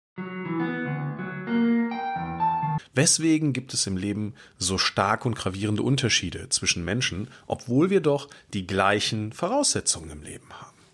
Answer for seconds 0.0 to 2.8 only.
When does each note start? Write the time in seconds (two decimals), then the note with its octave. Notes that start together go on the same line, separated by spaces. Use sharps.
0.18 F#3
0.45 E3
0.60 B3
0.85 D2
1.19 F#3
1.47 A#3
1.91 G5
2.16 E2
2.40 A5
2.63 D#3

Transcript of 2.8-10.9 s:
Weswegen gibt es im Leben so stark und gravierende Unterschiede zwischen Menschen, obwohl wir doch die gleichen Voraussetzungen im Leben haben.